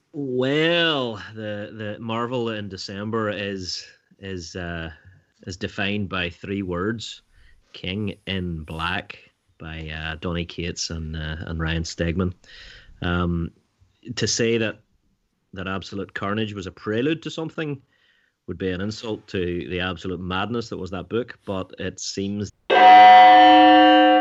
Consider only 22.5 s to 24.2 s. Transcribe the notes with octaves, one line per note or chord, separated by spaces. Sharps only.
C5 F#5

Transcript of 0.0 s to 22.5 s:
Well, the the Marvel in December is is uh, is defined by three words. King in Black by uh, Donny Cates and uh, and Ryan Stegman. Um, to say that that Absolute Carnage was a prelude to something would be an insult to the absolute madness that was that book, but it seems